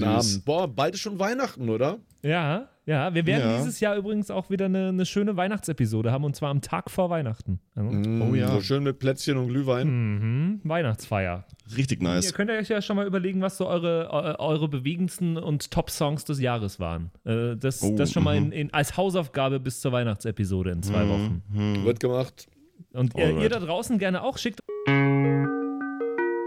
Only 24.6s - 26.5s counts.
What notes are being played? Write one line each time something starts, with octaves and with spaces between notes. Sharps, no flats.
G#4
C#3 G#4
G#4
A#4
C#4
C#4
C#4
A#4
F4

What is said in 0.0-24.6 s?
Armen. Boah, bald ist schon Weihnachten, oder? Ja, ja. Wir werden Ja. dieses Jahr übrigens auch wieder eine, eine schöne Weihnachtsepisode haben und zwar am Tag vor Weihnachten. Also, Oh ja. So schön mit Plätzchen und Glühwein. mhm, Weihnachtsfeier. Richtig nice. Ihr könnt euch ja schon mal überlegen, was so eure, eu- eure bewegendsten und Top-Songs des Jahres waren. Äh, Das, Oh, das schon mal in, mhm. in, als Hausaufgabe bis zur Weihnachtsepisode in zwei Wochen. Wird gemacht. Und ihr, ihr da draußen gerne auch, schickt